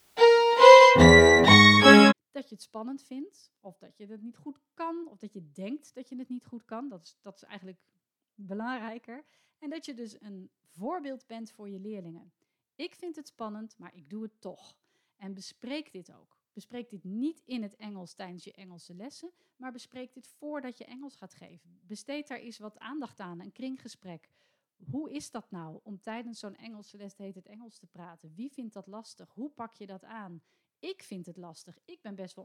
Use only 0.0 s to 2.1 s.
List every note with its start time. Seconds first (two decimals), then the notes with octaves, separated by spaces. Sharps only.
0.19 A#4
0.58 B4 C5 C6
0.96 E2 B6
1.45 G#2 C#6 A#6
1.82 G#3 C#4 E6 G#6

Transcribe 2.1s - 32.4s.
dat je het spannend vindt, of dat je het niet goed kan, of dat je denkt dat je het niet goed kan. Dat is, dat is eigenlijk belangrijker. En dat je dus een voorbeeld bent voor je leerlingen. Ik vind het spannend, maar ik doe het toch. En bespreek dit ook. Bespreek dit niet in het Engels tijdens je Engelse lessen, maar bespreek dit voordat je Engels gaat geven. Besteed daar eens wat aandacht aan, een kringgesprek hoe is dat nou om tijdens zo'n Engelse les het Engels te praten? Wie vindt dat lastig? Hoe pak je dat aan? Ik vind het lastig. Ik ben best wel